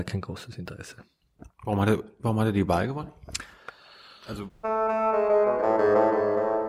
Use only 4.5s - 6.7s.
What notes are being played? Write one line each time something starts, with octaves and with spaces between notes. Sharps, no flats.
A3
A3
G#3
G#3
B2
G#2
A2
G#2
A2
G#2
A2